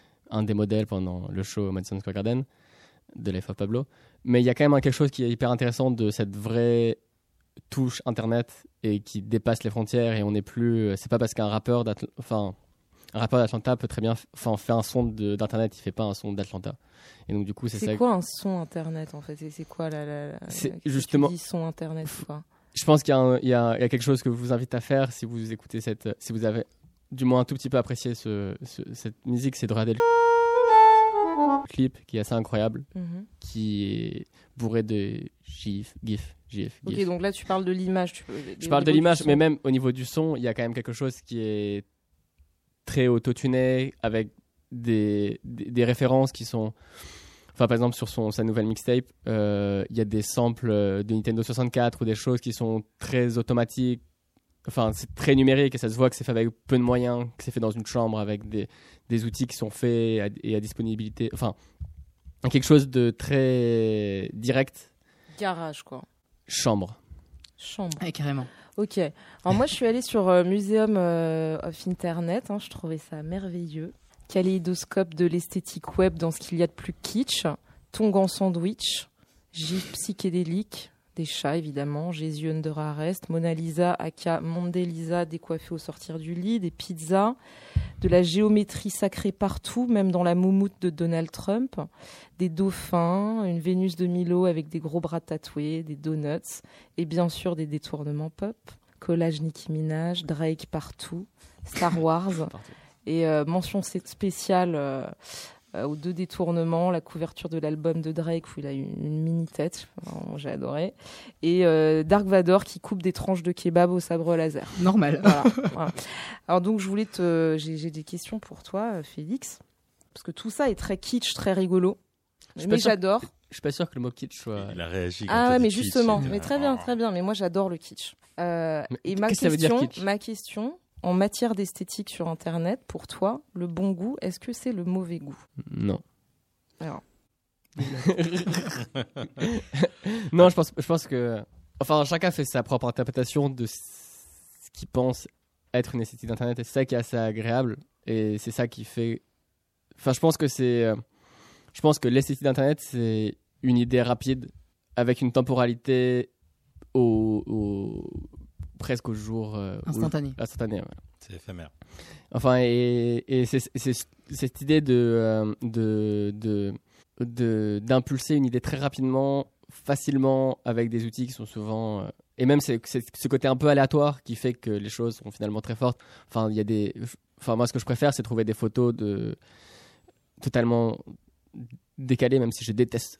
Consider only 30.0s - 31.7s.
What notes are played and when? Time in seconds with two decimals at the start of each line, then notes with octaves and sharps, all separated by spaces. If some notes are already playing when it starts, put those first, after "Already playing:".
Already playing: A#4
30.54 B4
30.62 A#4
30.69 A4 A5
31.13 G#4
31.23 E4
31.36 D4
31.46 C#4